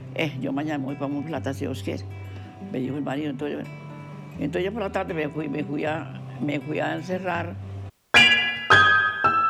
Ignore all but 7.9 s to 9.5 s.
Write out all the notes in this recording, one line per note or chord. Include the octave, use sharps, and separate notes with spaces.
G#6 B6 D7 F7 F#7
D#6 G6 G#6
E6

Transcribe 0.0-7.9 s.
Eh, yo mañana voy para un plata si Dios quiere. Me dijo el marido, entonces, entonces yo por la tarde me fui, me fui, a, me fui a encerrar